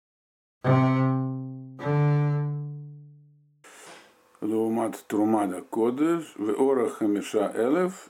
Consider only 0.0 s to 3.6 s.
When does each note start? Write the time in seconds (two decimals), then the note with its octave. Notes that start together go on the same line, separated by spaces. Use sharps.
0.62 C3
1.79 D3